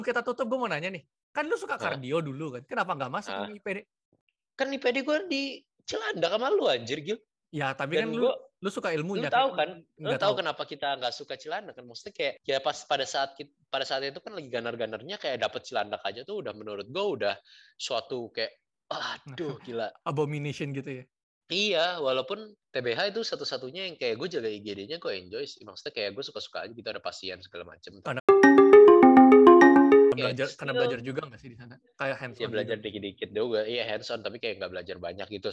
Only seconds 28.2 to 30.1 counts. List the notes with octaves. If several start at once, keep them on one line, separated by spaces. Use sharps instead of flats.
G4
C#4 A#6
G4
G#4
F4
C4
C4
G#4
F4
C#4 A#6
C#4
G#4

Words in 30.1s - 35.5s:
kayak belajar karena belajar juga nggak sih di sana? Kayak hands Ya belajar dikit-dikit juga, iya hands on tapi kayak nggak belajar banyak gitu.